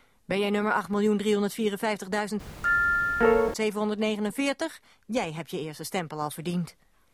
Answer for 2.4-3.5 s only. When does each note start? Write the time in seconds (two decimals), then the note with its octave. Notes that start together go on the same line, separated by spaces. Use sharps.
2.64 F6 A6
3.21 A#3 A4 C#5